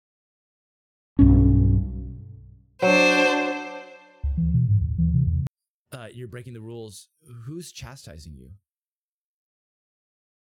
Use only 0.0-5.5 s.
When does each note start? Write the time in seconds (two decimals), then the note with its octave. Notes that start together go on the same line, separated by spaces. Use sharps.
1.19 B1 G2 C#4
2.82 F#3 D4 C5
4.24 D2
4.37 E3
4.54 B2
4.69 G#2
4.81 D#2
4.98 E3
5.14 C3
5.27 E2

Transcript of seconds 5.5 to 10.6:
Uh, you're breaking the rules. Who's chastising you?